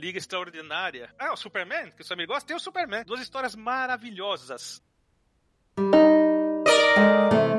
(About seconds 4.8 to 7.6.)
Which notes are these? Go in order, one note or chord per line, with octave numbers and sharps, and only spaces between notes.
G3
D#4
A#4 D5 D#5
G#3 A4 G5
C3 E3 A3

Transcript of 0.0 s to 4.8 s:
Liga Extraordinária. Ah, o Superman Superman, que o Samir gosta, tem o Superman. Duas histórias maravilhosas.